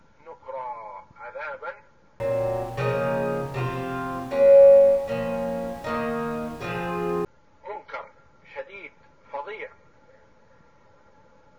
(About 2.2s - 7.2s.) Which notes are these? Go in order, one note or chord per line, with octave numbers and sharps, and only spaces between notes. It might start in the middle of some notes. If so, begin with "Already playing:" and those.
Already playing: A#2 F#3 C4
C#3 F3 A#3 D#4
C3 F3 C4 F4
F#3 A#3 C#4
F3 A#3 C#4
D#3 A#3 D#4
F3 C4 F4 G#4